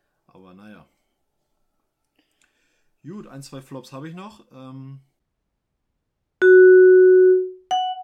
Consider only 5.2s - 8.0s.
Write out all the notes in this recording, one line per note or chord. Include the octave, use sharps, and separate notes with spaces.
F#4
F#5